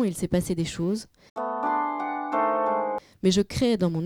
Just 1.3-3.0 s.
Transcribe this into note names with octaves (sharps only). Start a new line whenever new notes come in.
A3 B3
D4 G#4 B5 C6
G4 F#5
D#3 A3 D#4 C5
G#3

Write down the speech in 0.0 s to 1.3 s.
et il s'est passé des choses,